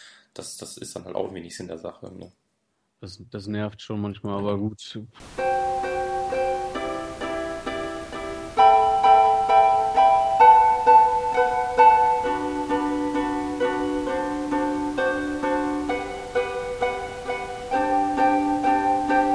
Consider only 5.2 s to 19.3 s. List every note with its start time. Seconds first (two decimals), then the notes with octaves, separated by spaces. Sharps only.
5.38 F#4 C5 G5
5.83 F#4 C5 G5
6.29 F#4 C5 G5
6.75 E4 G4 D5
7.21 E4 G4 D5
7.66 E4 G4 D5
8.12 E4 G4 D5
8.57 A4 E5 G5 B5
9.03 A4 E5 G5 B5
9.49 A4 E5 G5 B5
9.95 A4 E5 G5 B5
10.40 B4 F#5 A5
10.86 B4 F#5 A5
11.32 B4 F#5 A5
11.77 B4 F#5 A5
12.23 D4 F#4 B4
12.69 D4 F#4 B4
13.14 D4 F#4 B4
13.60 D4 F#4 B4
14.06 D4 F#4 C5
14.51 D4 F#4 C5
14.98 D4 F#4 C5
15.43 D4 F#4 C5
15.89 G4 B4 F#5
16.35 G4 B4 F#5
16.81 G4 B4 F#5
17.25 G4 B4 F#5
17.71 D4 G4 C5 G5
18.17 D4 G4 C5 G5
18.63 D4 G4 C5 G5
19.08 D4 G4 C5 G5